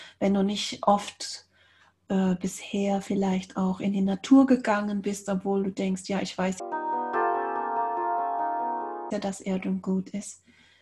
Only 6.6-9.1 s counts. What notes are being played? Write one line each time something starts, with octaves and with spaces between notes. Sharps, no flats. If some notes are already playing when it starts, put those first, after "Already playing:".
Already playing: G3 B3 F4 G4
D#4
B3
F4 G4 A4
C#4
A#3
A#3
F4
C#4
D#4
B3
G#3